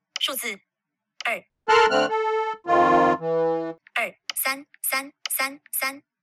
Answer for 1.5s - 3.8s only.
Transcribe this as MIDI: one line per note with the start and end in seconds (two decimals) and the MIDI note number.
1.69 1.86 69
1.69 1.86 70
1.69 1.86 81
1.69 1.86 84
1.69 1.86 89
1.69 1.86 90
1.90 2.06 50
1.90 2.06 57
1.90 2.06 60
1.90 2.06 89
1.90 2.06 90
2.09 2.53 69
2.67 3.13 41
2.67 3.13 51
2.67 3.13 65
3.19 3.70 52